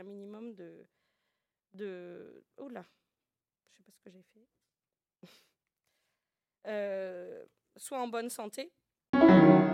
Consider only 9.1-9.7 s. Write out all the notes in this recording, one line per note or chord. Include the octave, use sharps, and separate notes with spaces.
C#4
E4
F#3
D#3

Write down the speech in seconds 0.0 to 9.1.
minimum de... là, je sais pas ce que j'ai fait. Euh, soient en bonne santé.